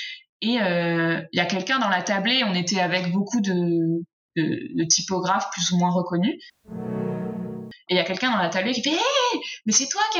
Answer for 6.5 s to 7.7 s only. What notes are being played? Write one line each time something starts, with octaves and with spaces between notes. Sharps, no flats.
B2 D#3 F#3 A3